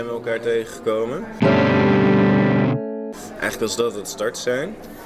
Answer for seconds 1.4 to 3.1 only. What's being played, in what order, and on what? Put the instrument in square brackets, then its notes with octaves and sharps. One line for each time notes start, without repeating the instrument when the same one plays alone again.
[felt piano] G2 [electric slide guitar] B2 D3 C4 [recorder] G3 [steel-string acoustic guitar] A3 C#4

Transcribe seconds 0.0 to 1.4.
we elkaar tegengekomen.